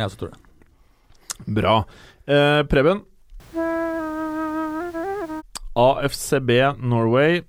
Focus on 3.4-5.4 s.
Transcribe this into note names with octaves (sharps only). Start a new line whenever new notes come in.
E4
D#4
F4
E4
G4
G#4
E4
D#4